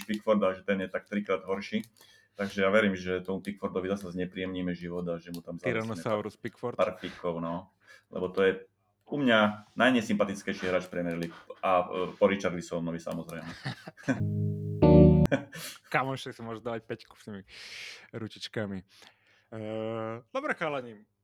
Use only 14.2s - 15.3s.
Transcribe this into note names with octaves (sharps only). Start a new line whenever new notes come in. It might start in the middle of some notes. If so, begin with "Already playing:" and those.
Already playing: G#2 D#3 G#3
D#2 D#3 F#3 A#3 D4